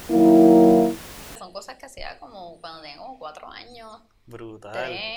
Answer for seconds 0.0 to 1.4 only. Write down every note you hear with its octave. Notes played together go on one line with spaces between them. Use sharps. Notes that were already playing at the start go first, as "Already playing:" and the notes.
D#3 F#3 A#3 E4